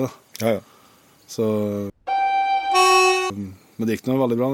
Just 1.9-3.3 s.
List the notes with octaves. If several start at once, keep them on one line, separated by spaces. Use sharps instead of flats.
G5
F#4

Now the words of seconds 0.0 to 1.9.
da. ja, ja. Så,